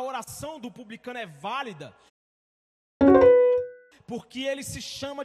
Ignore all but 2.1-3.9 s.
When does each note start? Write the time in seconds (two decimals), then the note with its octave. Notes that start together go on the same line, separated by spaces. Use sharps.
3.01 C#4
3.08 F#4
3.14 C5
3.21 B4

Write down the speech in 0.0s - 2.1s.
oração do publicano é válida